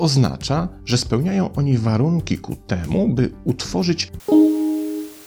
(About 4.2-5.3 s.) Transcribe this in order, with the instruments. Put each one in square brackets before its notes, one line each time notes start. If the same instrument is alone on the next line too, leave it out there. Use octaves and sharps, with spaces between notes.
[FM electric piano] D#4 G#4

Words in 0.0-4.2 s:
oznacza, że spełniają oni warunki ku temu, by utworzyć